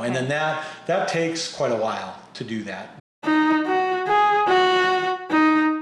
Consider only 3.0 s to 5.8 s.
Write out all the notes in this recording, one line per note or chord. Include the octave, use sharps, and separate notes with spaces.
D#4
F#4
G#4
F#4
D#4